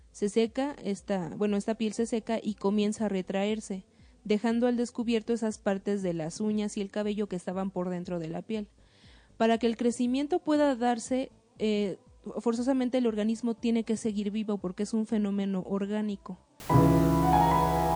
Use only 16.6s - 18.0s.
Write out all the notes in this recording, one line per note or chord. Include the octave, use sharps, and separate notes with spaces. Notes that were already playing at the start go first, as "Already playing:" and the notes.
C#2 C#3 E3 B5
F#5
G#5
A#5
B5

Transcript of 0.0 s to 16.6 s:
se seca esta, bueno, esta piel se seca y comienza a retraerse, dejando al descubierto esas partes de las uñas y el cabello que estaban por dentro de la piel. Para que el crecimiento pueda darse, eh, forzosamente el organismo tiene que seguir vivo porque es un fenómeno orgánico